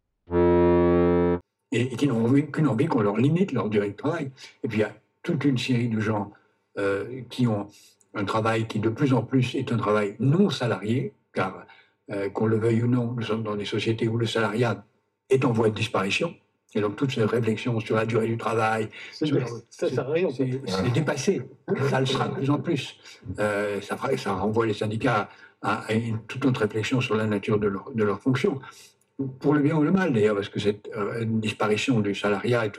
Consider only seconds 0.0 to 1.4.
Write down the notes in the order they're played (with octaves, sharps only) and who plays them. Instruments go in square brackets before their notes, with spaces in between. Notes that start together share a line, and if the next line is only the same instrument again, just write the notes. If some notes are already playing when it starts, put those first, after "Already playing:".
[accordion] F2